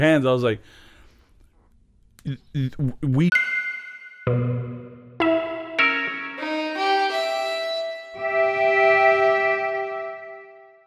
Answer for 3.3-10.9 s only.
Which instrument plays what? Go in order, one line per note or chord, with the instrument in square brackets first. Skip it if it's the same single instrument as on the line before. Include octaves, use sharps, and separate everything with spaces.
[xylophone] F#6 C7
[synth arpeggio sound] B2
E4 E5
[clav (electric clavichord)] C#4 A#4 C#5 [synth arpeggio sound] E6
[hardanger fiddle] D#4
G4
E5
[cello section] G4 E5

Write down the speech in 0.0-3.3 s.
hands, I was like, we